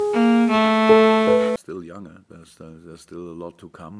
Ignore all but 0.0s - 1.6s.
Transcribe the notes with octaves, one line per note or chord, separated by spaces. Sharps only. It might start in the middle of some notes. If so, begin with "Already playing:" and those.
Already playing: G#4
A#3
A3
A4
B4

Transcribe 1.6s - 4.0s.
still younger. There's, there's still a lot to come,